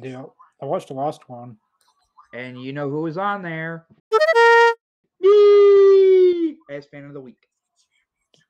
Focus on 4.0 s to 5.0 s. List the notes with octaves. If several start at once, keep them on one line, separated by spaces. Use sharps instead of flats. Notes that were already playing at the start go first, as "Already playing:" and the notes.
A4
D#5
E5
A#4